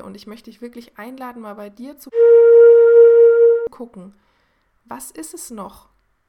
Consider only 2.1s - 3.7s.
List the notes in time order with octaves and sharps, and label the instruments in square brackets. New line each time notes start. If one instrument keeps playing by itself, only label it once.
[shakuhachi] A#4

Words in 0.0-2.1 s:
und ich möchte dich wirklich einladen, mal bei dir zu